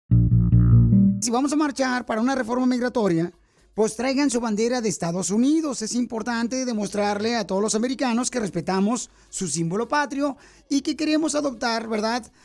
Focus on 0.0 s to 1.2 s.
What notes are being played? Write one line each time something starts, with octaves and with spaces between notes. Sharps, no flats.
A#1
A#1
A#1
A#2
G3